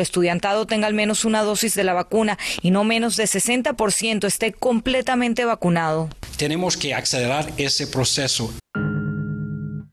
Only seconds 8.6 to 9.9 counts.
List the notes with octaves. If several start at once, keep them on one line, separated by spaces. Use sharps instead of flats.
C#2 G#2 D3 D#3 G#3 F6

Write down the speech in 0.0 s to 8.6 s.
estudiantado tenga al menos una dosis de la vacuna y no menos de 60% esté completamente vacunado. Tenemos que acelerar ese proceso.